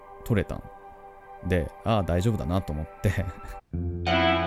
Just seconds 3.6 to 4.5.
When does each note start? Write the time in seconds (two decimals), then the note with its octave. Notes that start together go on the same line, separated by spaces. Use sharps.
3.74 F2
4.07 F3 C4 C#4 E4 F#5